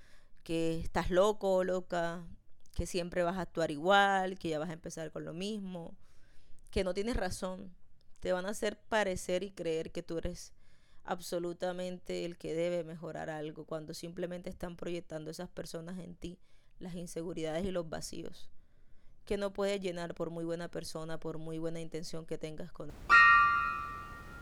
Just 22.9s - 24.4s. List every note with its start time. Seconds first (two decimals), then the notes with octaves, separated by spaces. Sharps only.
23.09 D6 E6 F6 A#6 C7 D#7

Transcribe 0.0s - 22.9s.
que estás loco o loca, que siempre vas a actuar igual, que ya vas a empezar con lo mismo, que no tienes razón. Te van a hacer parecer y creer que tú eres absolutamente el que debe mejorar algo, cuando simplemente están proyectando esas personas en ti las inseguridades y los vacíos que no puedes llenar por muy buena persona, por muy buena intención que tengas con